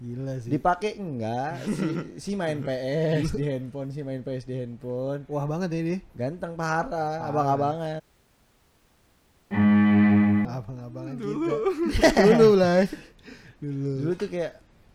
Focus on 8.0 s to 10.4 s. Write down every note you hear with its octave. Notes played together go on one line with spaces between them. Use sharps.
G#2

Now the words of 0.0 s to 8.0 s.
Gila sih. Dipakai enggak? Si, si main PS di handphone, si main PS di handphone. Wah banget ya dia. Ganteng parah, abang-abangan.